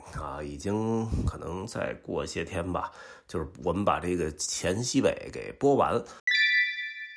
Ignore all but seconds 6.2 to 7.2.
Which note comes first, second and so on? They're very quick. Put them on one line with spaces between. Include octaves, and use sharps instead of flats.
B6 A6 D7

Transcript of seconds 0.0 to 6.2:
啊，已经可能再过些天吧，就是我们把这个前西北给播完